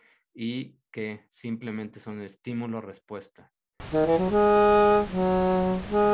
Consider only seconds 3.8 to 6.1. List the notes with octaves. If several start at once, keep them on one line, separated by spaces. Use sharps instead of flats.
D#3
E3
F#3
G#3
F#3
G#3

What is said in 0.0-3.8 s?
y que simplemente son estímulo-respuesta.